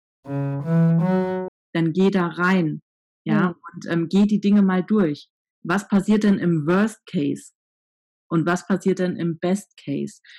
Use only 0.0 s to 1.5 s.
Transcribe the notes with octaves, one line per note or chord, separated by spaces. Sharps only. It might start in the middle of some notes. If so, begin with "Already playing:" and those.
C#3
E3
F#3